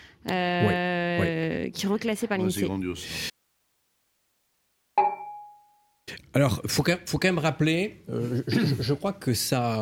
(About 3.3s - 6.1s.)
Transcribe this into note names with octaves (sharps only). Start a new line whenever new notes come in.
G#5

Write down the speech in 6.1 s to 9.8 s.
Alors, faut quand même, faut quand même rappeler, euh, je, je- je crois que ça,